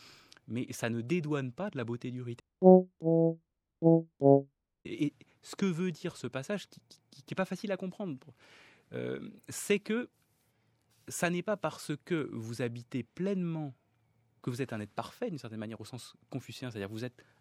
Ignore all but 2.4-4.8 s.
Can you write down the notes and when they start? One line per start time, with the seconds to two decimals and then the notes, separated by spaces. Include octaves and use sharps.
2.64 F#3
3.04 E3
3.83 E3
4.22 C#3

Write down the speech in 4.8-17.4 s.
Et ce que veut dire ce passage, qui n'est pas facile à comprendre, euh, c'est que ça n'est pas parce que vous habitez pleinement, que vous êtes un être parfait d'une certaine manière au sens confucien, c'est-à-dire vous êtes